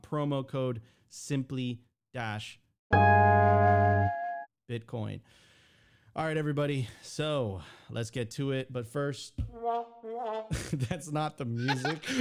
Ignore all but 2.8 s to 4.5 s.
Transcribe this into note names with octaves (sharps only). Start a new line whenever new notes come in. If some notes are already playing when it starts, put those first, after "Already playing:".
G2 G#3 F5 G#5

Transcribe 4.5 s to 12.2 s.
Bitcoin. All right, everybody. So let's get to it. But first, that's not the music.